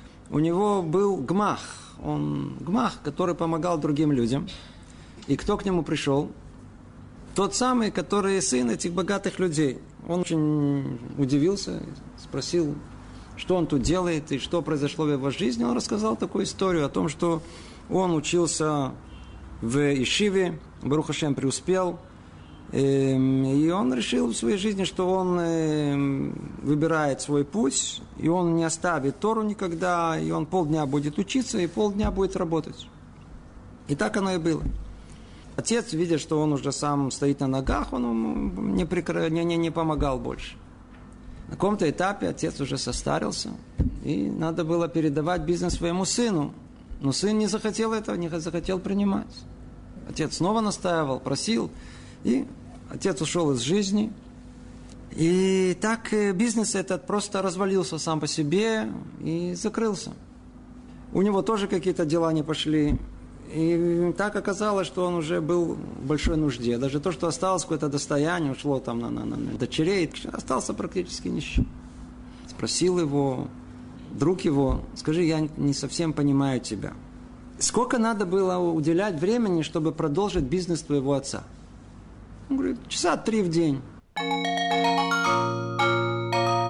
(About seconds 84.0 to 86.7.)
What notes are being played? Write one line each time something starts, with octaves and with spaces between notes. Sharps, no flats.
F3 C#4 A#4 G#5
G#5
F5
F5
F3 C#4 A#4 G#5
F5 A#5
G#5 C#6
C#6 F6
A#2 A#3 F4 C#5 A#5 D#6
A#2 A#3 F4 C#5 G#5
A#2 A#3 F4 C#5 F5 A#5
A#5 D#6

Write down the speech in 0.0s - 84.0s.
у него был гмах, он гмах, который помогал другим людям. И кто к нему пришел? Тот самый, который сын этих богатых людей. Он очень удивился, спросил, что он тут делает и что произошло в его жизни, он рассказал такую историю о том, что он учился в Ишиве, Барухашем преуспел, и он решил в своей жизни, что он эм, выбирает свой путь, и он не оставит Тору никогда, и он полдня будет учиться, и полдня будет работать. И так оно и было. Отец, видя, что он уже сам стоит на ногах, он ему не, прикр... не, не, не помогал больше. На каком-то этапе отец уже состарился, и надо было передавать бизнес своему сыну. Но сын не захотел этого, не захотел принимать. Отец снова настаивал, просил, и отец ушел из жизни. И так э, бизнес этот просто развалился сам по себе и закрылся. У него тоже какие-то дела не пошли. И так оказалось, что он уже был в большой нужде. Даже то, что осталось какое-то достояние, ушло там на, на, на, на дочерей, остался практически нищим. Спросил его, друг его, скажи, я не совсем понимаю тебя. Сколько надо было уделять времени, чтобы продолжить бизнес твоего отца? Он говорит, часа три в день,